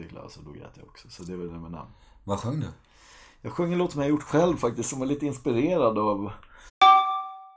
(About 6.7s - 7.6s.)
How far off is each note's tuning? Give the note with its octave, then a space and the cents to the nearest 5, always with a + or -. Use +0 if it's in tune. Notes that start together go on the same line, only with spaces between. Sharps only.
G5 -40 D6 +5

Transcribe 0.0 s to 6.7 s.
Det är klart, så då grät jag också. Så det var det med namn. Vad sjöng du? Jag sjöng en låt som jag gjort själv faktiskt, som var lite inspirerad av,